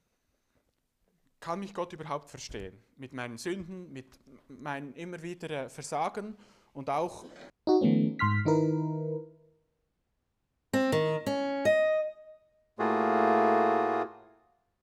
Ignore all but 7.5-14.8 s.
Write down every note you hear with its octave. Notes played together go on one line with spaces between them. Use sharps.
D#4 F#4
D#3 F3 A3 B3 C#4
G#2 C6 F6 B6
D#3 D#4 E4 A#4 B4
C4
D#3
C#4
D#5
A2 A3 A#3 F4 F#4 G#4